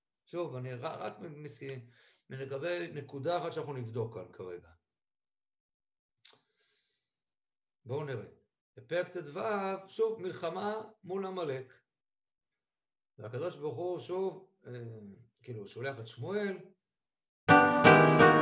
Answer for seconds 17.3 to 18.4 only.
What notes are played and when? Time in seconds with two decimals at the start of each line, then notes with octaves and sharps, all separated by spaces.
17.49 B3 D4 G4
17.84 D#3 G#3 B3 E4 G4
18.19 A#3 D#4 F#4